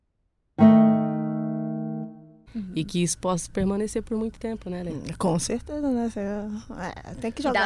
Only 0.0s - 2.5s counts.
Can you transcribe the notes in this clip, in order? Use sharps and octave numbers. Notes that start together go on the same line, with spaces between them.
D#3 A3 D#5